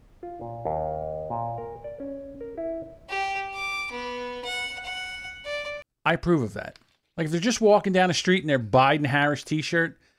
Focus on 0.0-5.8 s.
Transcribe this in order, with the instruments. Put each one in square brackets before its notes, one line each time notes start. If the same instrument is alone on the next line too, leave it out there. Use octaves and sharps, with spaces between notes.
[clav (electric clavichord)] F4
A#2
D#2
A#2
A#4
D5
C#4
A#4
E4
[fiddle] G4
D6
B3
F#5
F#5
D5